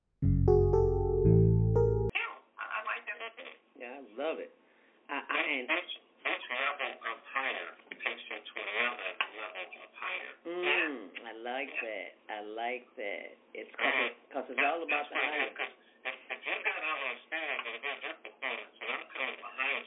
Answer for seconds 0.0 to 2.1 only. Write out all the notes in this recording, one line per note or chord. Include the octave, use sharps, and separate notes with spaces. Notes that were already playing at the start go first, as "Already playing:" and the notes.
G1 F#2 C#3
F#4 G#4
G4 A4
A1 A2 E3
G#4 A#4